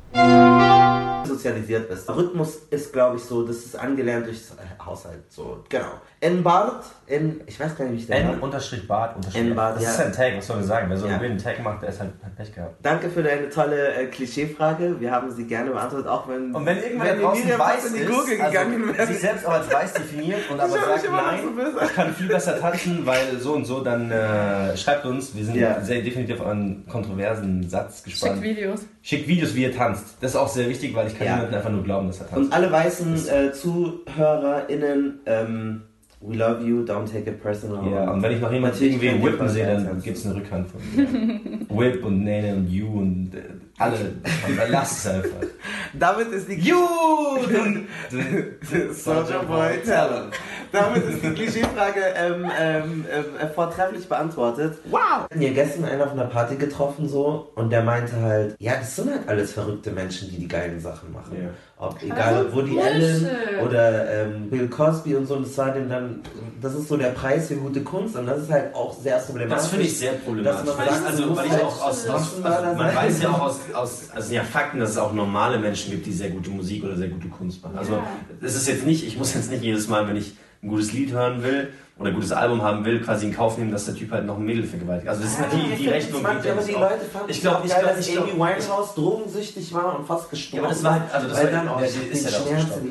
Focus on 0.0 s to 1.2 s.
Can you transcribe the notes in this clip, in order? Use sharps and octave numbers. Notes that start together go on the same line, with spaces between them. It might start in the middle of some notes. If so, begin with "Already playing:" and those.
B2 B3 F4 F5
G4